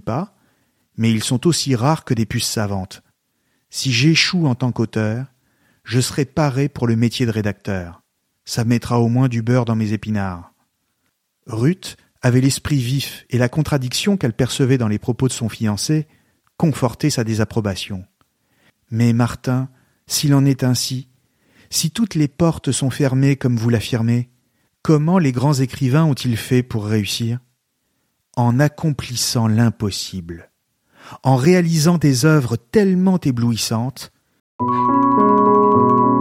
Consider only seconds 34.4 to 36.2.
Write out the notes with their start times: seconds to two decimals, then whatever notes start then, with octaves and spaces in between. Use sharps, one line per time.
34.60 B2 B5
34.68 C#6
34.77 B5
34.85 C#4 C#6
34.94 B5
35.03 C#6
35.12 B5
35.17 G#3 C#6
35.29 B5
35.38 C#6
35.46 G#4 B5
35.55 C#6
35.63 B5
35.72 B2 C#6
35.80 B5
35.89 C#6
35.98 B5
36.03 C#4